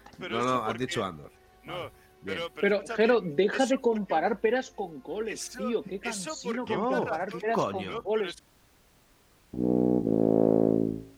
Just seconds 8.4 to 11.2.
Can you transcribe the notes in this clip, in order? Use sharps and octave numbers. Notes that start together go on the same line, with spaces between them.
B1
A1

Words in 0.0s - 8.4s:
Pero no, eso no, has dicho Andor. No, pero, pero, Jero, deja de comparar peras con coles, tío. Qué cansino comparar peras con coles.